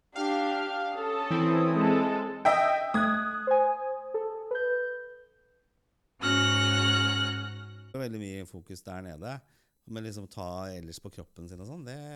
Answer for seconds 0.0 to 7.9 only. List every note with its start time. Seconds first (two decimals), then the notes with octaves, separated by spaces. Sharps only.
0.16 D4 G4 F5
0.96 C#4 A4 D#6
1.30 E3 C4 E4
1.73 G#3 A4
2.45 D#5 E5 G5
2.94 A3 D#6 F#6 G#6
3.47 C5 G#5
4.14 A4
4.51 B4 G6
6.22 G#2 C#4 F#4 F6 F#6 A#6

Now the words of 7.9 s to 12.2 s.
jo veldig mye fokus der nede. Men liksom ta ellers på kroppen sin og sånn, det,